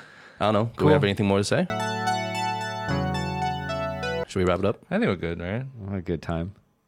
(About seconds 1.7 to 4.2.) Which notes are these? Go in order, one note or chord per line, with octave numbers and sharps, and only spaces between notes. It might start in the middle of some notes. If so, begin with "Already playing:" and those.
Already playing: A2 F#3 E5 F#5
A5
F#5
A5
A5
E2 C#3 F#3 F#5
A5
F#5
E5
B4